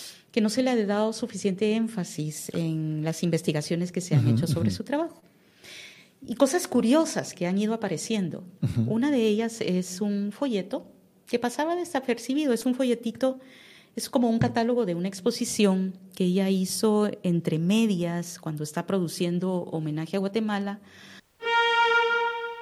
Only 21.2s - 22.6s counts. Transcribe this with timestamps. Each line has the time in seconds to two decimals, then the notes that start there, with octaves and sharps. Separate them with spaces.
21.44 A#4